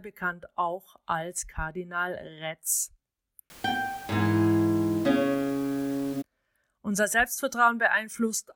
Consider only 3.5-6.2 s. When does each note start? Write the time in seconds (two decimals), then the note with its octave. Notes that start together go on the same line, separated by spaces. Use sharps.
3.64 G5
4.09 G#2 E3
5.05 C#3 C#4